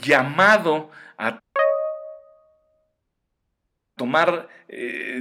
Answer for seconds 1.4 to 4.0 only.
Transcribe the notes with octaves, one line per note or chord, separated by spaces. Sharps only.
C#5 D#5